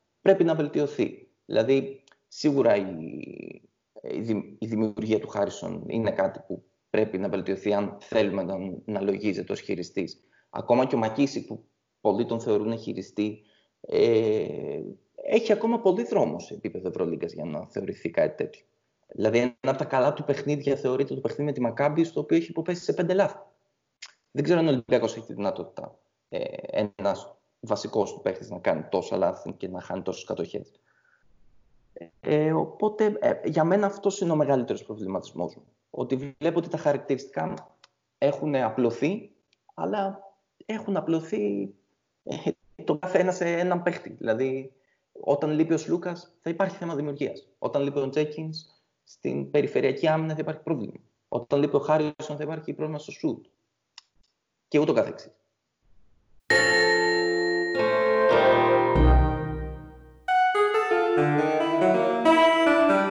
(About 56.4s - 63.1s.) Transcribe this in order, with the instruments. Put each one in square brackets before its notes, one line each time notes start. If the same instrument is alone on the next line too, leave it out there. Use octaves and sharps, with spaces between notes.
[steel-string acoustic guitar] F3 C#4 A4 [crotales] A#6
[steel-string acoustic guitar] A3 C#4 [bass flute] C5
[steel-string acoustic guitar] A#2 D#3 G3
[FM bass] B1 [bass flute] D#3 [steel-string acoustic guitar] G5
[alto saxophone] F#5
G#4
A4
F4
D3
D#3
E4
F#3
A#3
E4
D4
G3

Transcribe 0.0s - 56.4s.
πρέπει να βελτιωθεί. Δηλαδή σίγουρα η, η δημιουργία του Χάρισον είναι κάτι που πρέπει να βελτιωθεί αν θέλουμε να, να λογίζεται ως χειριστής. Ακόμα και ο Μακίση που πολλοί τον θεωρούν χειριστή ε, έχει ακόμα πολύ δρόμο σε επίπεδο Ευρωλίγκας για να θεωρηθεί κάτι τέτοιο. Δηλαδή, ένα από τα καλά του παιχνίδια θεωρείται το παιχνίδι με τη Μακάμπη, στο οποίο έχει υποπέσει σε πέντε λάθη. Δεν ξέρω αν ο Ολυμπιακός έχει τη δυνατότητα ε, ένας βασικός του παίχτης να κάνει τόσα λάθη και να χάνει τόσες κατοχές. Ε, οπότε, ε, για μένα αυτός είναι ο μεγαλύτερος προβληματισμός μου ότι βλέπω ότι τα χαρακτηριστικά έχουν απλωθεί, αλλά έχουν απλωθεί ε, το κάθε ένας σε έναν παίχτη. Δηλαδή, όταν λείπει ο Λούκα, θα υπάρχει θέμα δημιουργίας. Όταν λείπει ο Τζέκινς, στην περιφερειακή άμυνα θα υπάρχει πρόβλημα. Όταν λείπει ο Χάρισον, θα υπάρχει πρόβλημα στο σουτ. Και ούτω καθεξής.